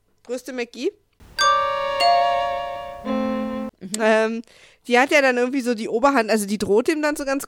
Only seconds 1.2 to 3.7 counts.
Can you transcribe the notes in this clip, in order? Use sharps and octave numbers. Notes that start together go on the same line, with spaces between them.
C#5 D5 A#5 D6 G6
F5 F7
A3 C4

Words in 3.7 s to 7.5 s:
Ähm, die hat ja dann irgendwie so die Oberhand, also die droht ihm dann so ganz